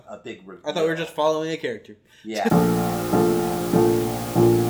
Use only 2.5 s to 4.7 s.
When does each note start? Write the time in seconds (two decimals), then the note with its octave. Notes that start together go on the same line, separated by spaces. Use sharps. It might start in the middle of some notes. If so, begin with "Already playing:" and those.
2.51 A#1 A#2 F3 A3
3.13 A#1 A#2 F3 A3
3.73 A#1 A#2 F3 A3
4.36 A#1 A#2 F3 A3